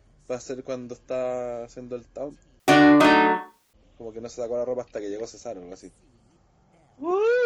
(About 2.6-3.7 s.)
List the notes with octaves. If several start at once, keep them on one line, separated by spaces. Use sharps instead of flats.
D3 D4 F#4
F#3 A3 D#4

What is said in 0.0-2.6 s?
para hacer cuando está haciendo el town